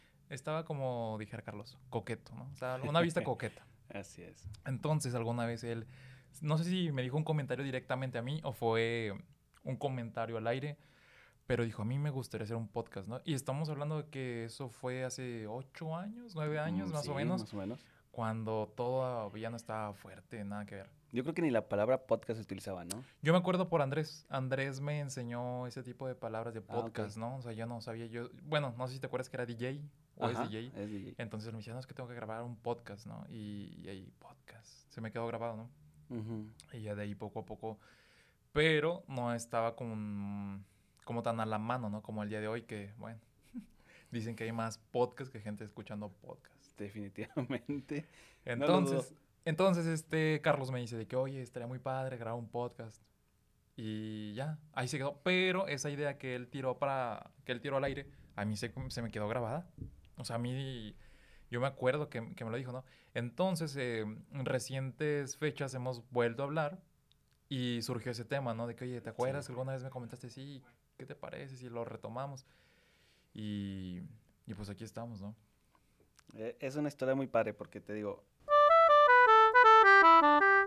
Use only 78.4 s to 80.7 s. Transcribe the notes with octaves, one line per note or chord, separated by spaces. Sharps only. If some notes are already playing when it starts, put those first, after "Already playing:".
D5
E5
D5
B4
A4
B4
A4
G4
E4
D4
G4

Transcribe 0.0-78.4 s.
estaba como dijera Carlos, coqueto, ¿no? O sea, una vista coqueta. Así es. Entonces, alguna vez él, no sé si me dijo un comentario directamente a mí o fue un comentario al aire, pero dijo, a mí me gustaría hacer un podcast, ¿no? Y estamos hablando de que eso fue hace ocho años, nueve años, Mm, más o menos, Más o menos. cuando todavía no estaba fuerte, nada que ver. Yo creo que ni la palabra podcast se utilizaba, ¿no? Yo me acuerdo por Andrés. Andrés me enseñó ese tipo de palabras de Ah, podcast, ¿no? O sea, yo no sabía, yo, bueno, no sé si te acuerdas que era DJ o Ajá, es DJ. Es DJ. Entonces me decía, no, es que tengo que grabar un podcast, ¿no? Y, y ahí, podcast. Se me quedó grabado, ¿no? Y ya de ahí poco a poco. Pero no estaba como, como tan a la mano, ¿no? Como el día de hoy, que, bueno, dicen que hay más podcast que gente escuchando podcast. Definitivamente. Entonces. Entonces este Carlos me dice de que, oye, estaría muy padre grabar un podcast. Y ya, ahí se quedó. Pero esa idea que él tiró para, que él tiró al aire, a mí se, se me quedó grabada. O sea, a mí, yo me acuerdo que, que me lo dijo, ¿no? Entonces, eh, en recientes fechas hemos vuelto a hablar y surgió ese tema, ¿no? De que, oye, ¿te acuerdas? Sí. que Alguna vez me comentaste, sí, ¿qué te parece si lo retomamos? Y, y pues aquí estamos, ¿no? Eh, Es una historia muy padre porque te digo,